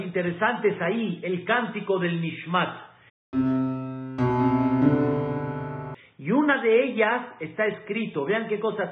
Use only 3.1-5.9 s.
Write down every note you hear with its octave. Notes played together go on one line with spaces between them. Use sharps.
C3
B2
C3
C3
D3